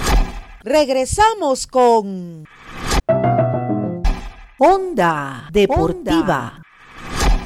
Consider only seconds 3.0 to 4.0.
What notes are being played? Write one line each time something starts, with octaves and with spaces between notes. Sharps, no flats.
C2 E5
B2 F5
B2 E5
B2
G#2
F3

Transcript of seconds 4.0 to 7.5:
Onda Deportiva.